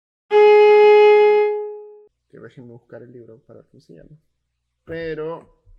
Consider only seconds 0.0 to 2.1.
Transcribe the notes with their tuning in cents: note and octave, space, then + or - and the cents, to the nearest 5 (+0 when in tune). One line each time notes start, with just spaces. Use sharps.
G#4 +20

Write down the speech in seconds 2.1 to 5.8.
que déjenme buscar el libro para que Pero